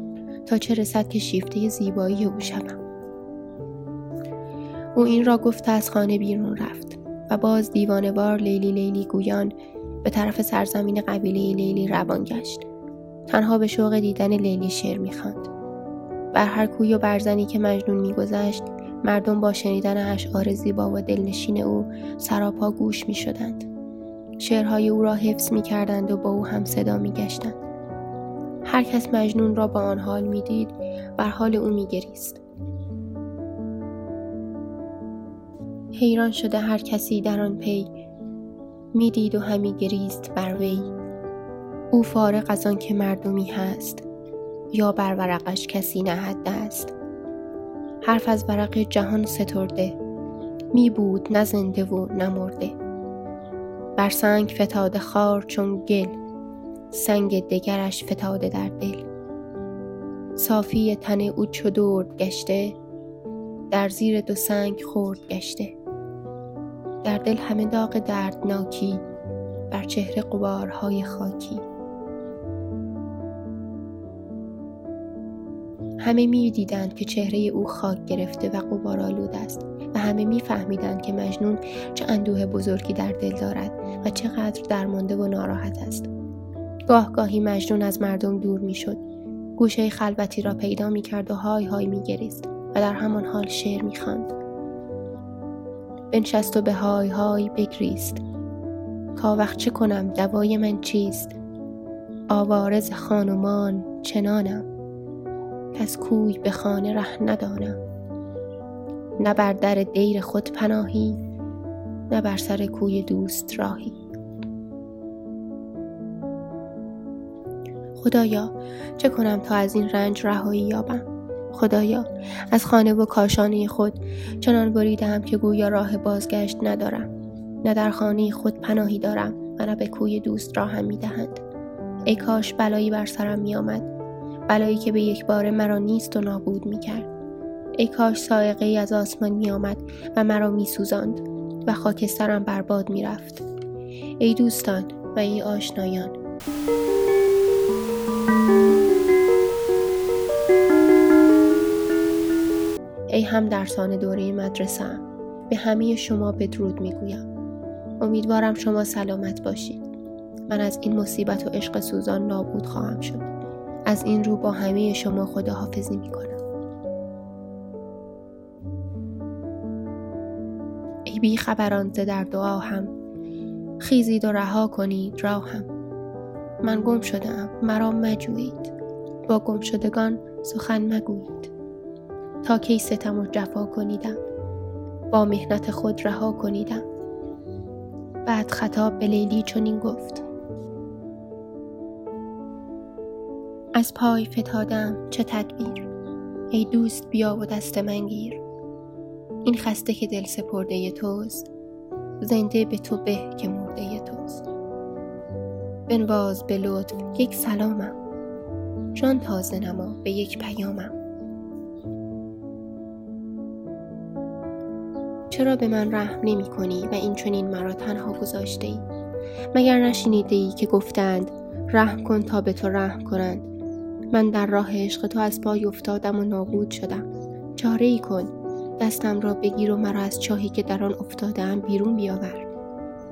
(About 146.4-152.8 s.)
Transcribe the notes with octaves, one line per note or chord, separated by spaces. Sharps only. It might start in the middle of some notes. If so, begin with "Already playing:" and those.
D4
A#4
G4
G4
G4
A#4
A3
A#4
A3
A3
G4
D4
F#4
F#4
A#4
A#4
F#4
F#4
A#4
D5
F#4
D#4
F#4
D#4
G#4
E4
G#4
E4
E4
E4
G#4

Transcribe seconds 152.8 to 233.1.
ای هم درسان دوره مدرسه به همه شما بدرود می گویم. امیدوارم شما سلامت باشید. من از این مصیبت و عشق سوزان نابود خواهم شد. از این رو با همه شما خداحافظی می کنم. بی خبران در دعا هم خیزید و رها کنید راهم من گم شدم مرا مجویید با گم شدگان سخن مگویید تا کی ستم و جفا کنیدم با مهنت خود رها کنیدم بعد خطاب به لیلی چنین گفت. از پای فتادم چه تدبیر. ای دوست بیا و دست من گیر. این خسته که دل سپرده توست زنده به تو به که مرده توست. بنواز به لطف یک سلامم. جان تازه نما به یک پیامم. چرا به من رحم نمی کنی و این چنین مرا تنها گذاشته ای؟ مگر نشنیده ای که گفتند رحم کن تا به تو رحم کنند. من در راه عشق تو از پای افتادم و نابود شدم. چاره ای کن دستم را بگیر و مرا از چاهی که در آن افتادم بیرون بیاور.